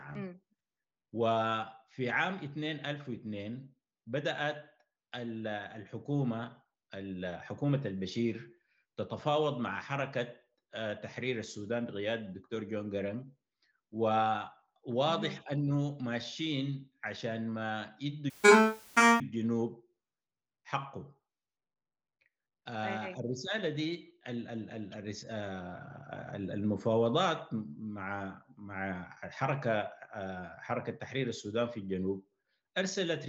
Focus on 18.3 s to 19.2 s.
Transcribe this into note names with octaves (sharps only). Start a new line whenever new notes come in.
G#3
A3
A#3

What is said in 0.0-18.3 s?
عام. مم. وفي عام 2002 بدأت ال- الحكومة ال- حكومة البشير تتفاوض مع حركة آه، تحرير السودان بقيادة الدكتور جون جرن وواضح أنه ماشيين عشان ما يدوا